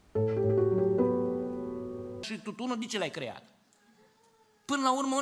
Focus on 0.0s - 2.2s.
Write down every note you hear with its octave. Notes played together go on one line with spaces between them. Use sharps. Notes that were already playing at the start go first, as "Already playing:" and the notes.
A2 A4
G4
A2
G4
F#4
F#3
G4
B3 B4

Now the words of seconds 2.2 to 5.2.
și tu, tu nu, de ce l-ai creat? Până la urmă,